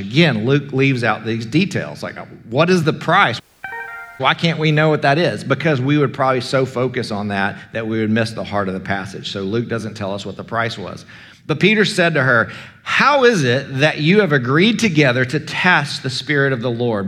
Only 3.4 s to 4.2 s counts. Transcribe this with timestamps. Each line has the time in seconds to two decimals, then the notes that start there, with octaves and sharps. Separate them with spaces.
3.64 G5
3.72 A#4
3.80 G5
3.88 F5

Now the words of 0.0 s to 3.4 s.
Again, Luke leaves out these details. Like, what is the price?